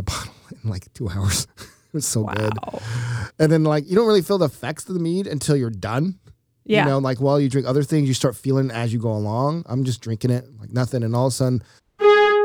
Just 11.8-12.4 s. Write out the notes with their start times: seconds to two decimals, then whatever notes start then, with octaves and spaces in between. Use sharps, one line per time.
12.03 G#4